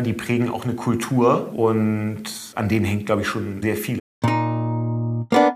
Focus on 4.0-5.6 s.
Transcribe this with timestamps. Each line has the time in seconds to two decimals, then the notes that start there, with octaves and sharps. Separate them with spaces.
4.24 A#2 D#4
5.32 A#3 B3 D4